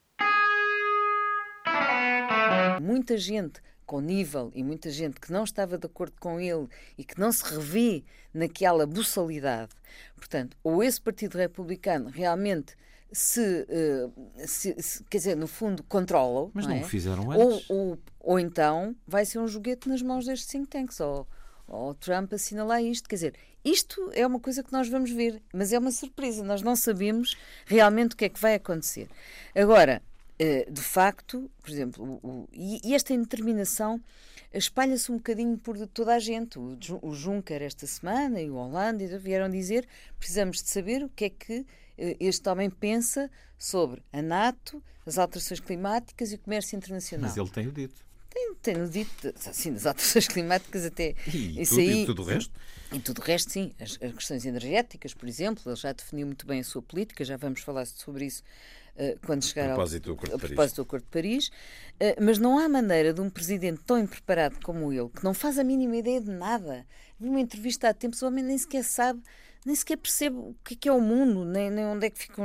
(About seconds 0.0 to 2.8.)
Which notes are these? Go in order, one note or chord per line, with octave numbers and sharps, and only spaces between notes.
G#4
E4
D4
C#4
B3
A3
F#3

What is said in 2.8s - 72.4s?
muita gente com nível e muita gente que não estava de acordo com ele e que não se revê naquela buçalidade. Portanto, ou esse Partido Republicano realmente se, uh, se, se, quer dizer, no fundo, controlam. Mas não, não é? o fizeram antes. Ou, ou, ou, então vai ser um joguete nas mãos destes think tanks, ou, ou Trump assinalar isto. Quer dizer, isto é uma coisa que nós vamos ver, mas é uma surpresa, nós não sabemos realmente o que é que vai acontecer. Agora, de facto, por exemplo, o, o, e, esta indeterminação espalha-se um bocadinho por toda a gente. O, o Juncker esta semana e o Hollande vieram dizer precisamos de saber o que é que eh, este homem pensa sobre a NATO, as alterações climáticas e o comércio internacional. Mas ele tem-o dito. Tem, tem dito, assim, das alterações climáticas até. E, isso tudo, aí, e tudo o resto? E, tudo o resto, sim. As, as, questões energéticas, por exemplo, ele já definiu muito bem a sua política, já vamos falar sobre isso quando chegar a propósito ao, do Acordo de Paris. propósito do Acordo de Paris. Uh, mas não há maneira de um presidente tão impreparado como ele, que não faz a mínima ideia de nada. Vi uma entrevista há tempos, o homem nem sequer sabe, nem sequer percebe o que é, que é o mundo, nem, nem onde é que ficam